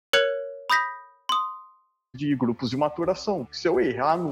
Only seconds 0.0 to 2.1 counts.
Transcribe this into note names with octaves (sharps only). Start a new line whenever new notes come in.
A#4 C#5 F#6 G#6 C#7 F7
B5 D#6 G6 A#6 B6
C6 D#6